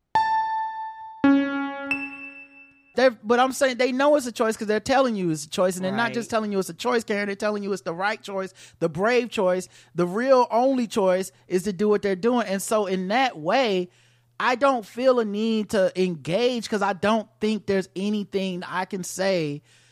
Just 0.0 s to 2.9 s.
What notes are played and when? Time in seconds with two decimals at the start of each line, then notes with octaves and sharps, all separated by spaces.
0.15 A5
1.24 C#4
1.91 E7